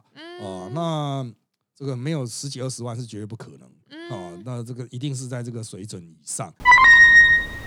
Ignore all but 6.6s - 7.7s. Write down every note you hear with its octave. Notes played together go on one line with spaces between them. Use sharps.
B5
B6
C6
A#6